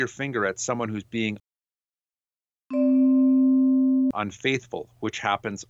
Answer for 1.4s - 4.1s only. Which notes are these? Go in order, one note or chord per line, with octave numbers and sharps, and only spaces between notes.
C4 D5